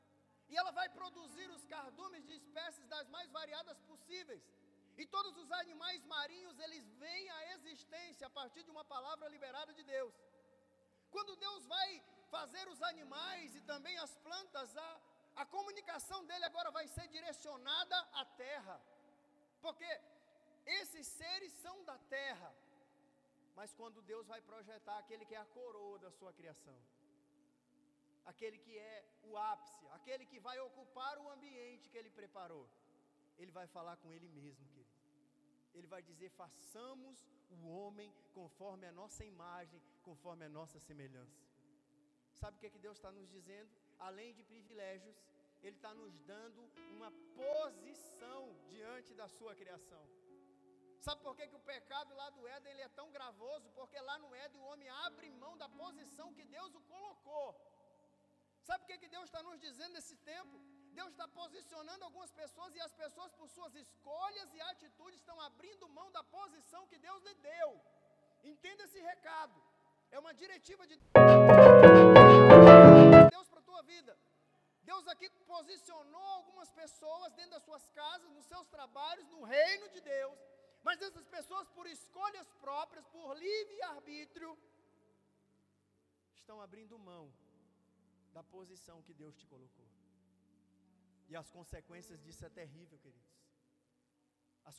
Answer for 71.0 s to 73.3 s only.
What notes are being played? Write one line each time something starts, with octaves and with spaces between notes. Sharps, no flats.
B2 G#3 C#5 D#5
B2 G3 C#5 D#5
C5 D5
B4 C#5
A2 F#3 A3 B4 C#5
B2 G#3 B4 C#5
A2 F3 A3 C5 D5
D5 E5
C#3 E3 G#3
E5